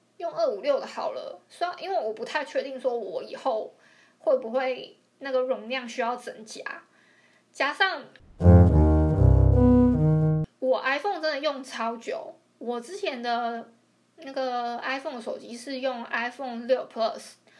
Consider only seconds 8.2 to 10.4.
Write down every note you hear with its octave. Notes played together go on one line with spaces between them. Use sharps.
F2 G#2
D#2 D#3
C2 G2
B3
D#3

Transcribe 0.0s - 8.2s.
用二五六的好了。虽然因为我不太确定说我以后会不会那个容量需要增加，加上